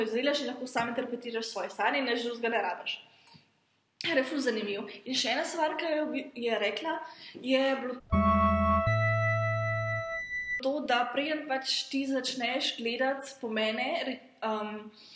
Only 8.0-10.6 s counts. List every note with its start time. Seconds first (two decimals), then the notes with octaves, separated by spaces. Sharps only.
8.12 E2 G3 G#3 E5 C#6
8.86 A2 B6